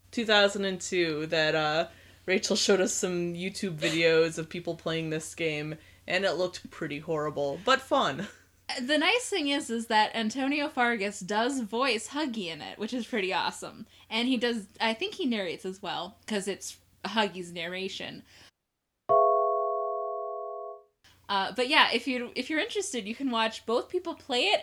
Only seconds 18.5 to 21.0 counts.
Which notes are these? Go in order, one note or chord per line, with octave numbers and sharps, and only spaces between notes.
G#4 B4 E5 F5 C#6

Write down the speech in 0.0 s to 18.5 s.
2002 that uh, Rachel showed us some YouTube videos of people playing this game, and it looked pretty horrible, but fun. The nice thing is, is that Antonio Fargas does voice Huggy in it, which is pretty awesome. And he does, I think he narrates as well, because it's Huggy's narration.